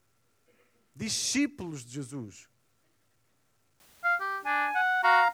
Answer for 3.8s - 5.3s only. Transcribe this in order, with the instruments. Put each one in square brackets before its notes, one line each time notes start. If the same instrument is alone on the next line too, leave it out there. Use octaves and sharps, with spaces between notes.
[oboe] F5
G4
[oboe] D4 [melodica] G#5
[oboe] F#5
[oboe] F#4 [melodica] F5 A#5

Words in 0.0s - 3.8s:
discípulos de Jesus.